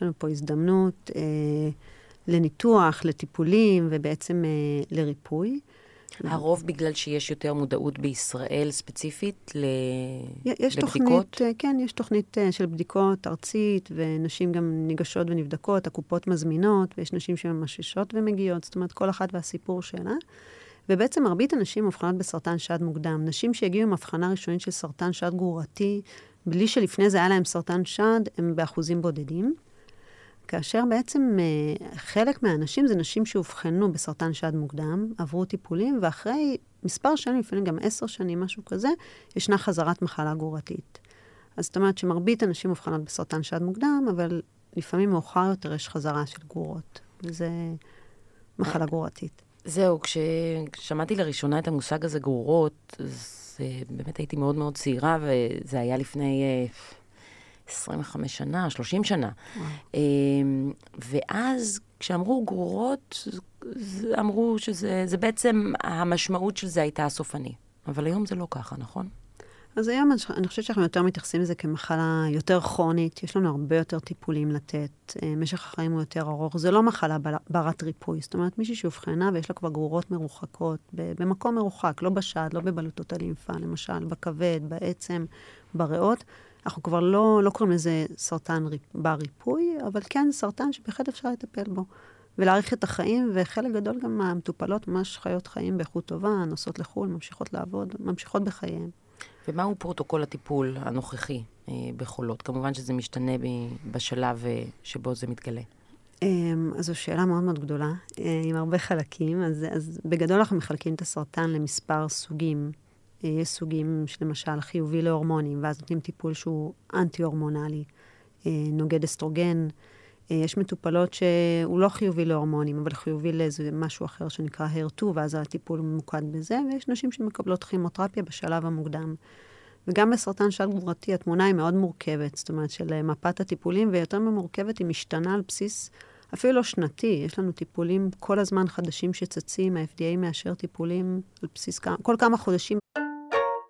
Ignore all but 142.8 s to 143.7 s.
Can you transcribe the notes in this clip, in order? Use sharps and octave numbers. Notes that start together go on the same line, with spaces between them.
D4
F4 A#4 C#5 A#5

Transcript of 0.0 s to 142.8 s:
לנו פה הזדמנות אה, לניתוח, לטיפולים ובעצם אה, לריפוי. הרוב בגלל שיש יותר מודעות בישראל ספציפית ל... יש לבדיקות? תוכנית, כן, יש תוכנית אה, של בדיקות ארצית, ונשים גם ניגשות ונבדקות, הקופות מזמינות, ויש נשים שממששות ומגיעות, זאת אומרת, כל אחת והסיפור שלה. ובעצם מרבית הנשים מאובחנות בסרטן שד מוקדם. נשים שהגיעו עם הבחנה ראשונית של סרטן שד גרורתי, בלי שלפני זה היה להם סרטן שד, הם באחוזים בודדים. כאשר בעצם אה, חלק מהאנשים זה נשים שאובחנו בסרטן שד מוקדם, עברו טיפולים, ואחרי מספר שנים, לפעמים גם עשר שנים, משהו כזה, ישנה חזרת מחלה גרורתית. אז זאת אומרת שמרבית הנשים מאובחנות בסרטן שד מוקדם, אבל לפעמים מאוחר יותר יש חזרה של גרורות, וזה מחלה גרורתית. זהו, כששמעתי לראשונה את המושג הזה גרורות, אז אה, באמת הייתי מאוד מאוד צעירה, וזה היה לפני אה, 25 שנה, 30 שנה. אה, ואז כשאמרו גרורות, אמרו שזה זה בעצם, המשמעות של זה הייתה הסופני. אבל היום זה לא ככה, נכון? אז היום אני- חושבת שאנחנו יותר מתייחסים לזה כמחלה יותר כרונית, יש לנו הרבה יותר טיפולים לתת, אה, משך החיים הוא יותר ארוך, זה לא מחלה ברת ריפוי, זאת אומרת מישהי שאובחנה ויש לה כבר גרורות מרוחקות, במקום מרוחק, לא בשד, לא בבלוטות הלימפה, למשל, בכבד, בעצם, בריאות, אנחנו כבר לא, לא קוראים לזה סרטן בר ריפוי, אבל כן סרטן שבהחלט אפשר לטפל בו. ולהאריך את החיים, וחלק גדול גם מהמטופלות ממש חיות חיים באיכות טובה, נוסעות לחו"ל, ממשיכות לעבוד, ממשיכות בחייהן. ומהו פרוטוקול הטיפול הנוכחי אה, בחולות? כמובן שזה משתנה בשלב אה, שבו זה מתגלה. אמ, אז זו שאלה מאוד מאוד גדולה, אה, עם הרבה חלקים. אז, אז בגדול אנחנו מחלקים את הסרטן למספר סוגים. אה, יש סוגים שלמשל חיובי להורמונים, ואז נותנים טיפול שהוא אנטי-הורמונלי, אה, נוגד אסטרוגן. יש מטופלות שהוא לא חיובי להורמונים, אבל חיובי לאיזה משהו אחר שנקרא HER2, ואז הטיפול ממוקד בזה, ויש נשים שמקבלות כימותרפיה בשלב המוקדם. וגם בסרטן שד גרורתי התמונה היא מאוד מורכבת, זאת אומרת של אה, מפת הטיפולים, ויותר ממורכבת היא משתנה על בסיס אפילו לא שנתי, יש לנו טיפולים כל הזמן חדשים שצצים, ה-FDA מאשר טיפולים על בסיס, כמה- כל כמה חודשים